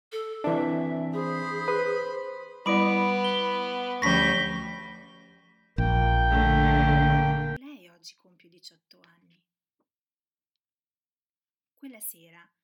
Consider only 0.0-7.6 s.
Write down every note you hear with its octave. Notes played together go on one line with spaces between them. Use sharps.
A4
E3 C4 D4 E5
G#4 C5 B5
B4
G3 B3 E4 D5 B5 D6 D7
G7
D2 F3 G3 C#4 C#6 G6 A#6 B6
A#1 A#3 G5
D3 A3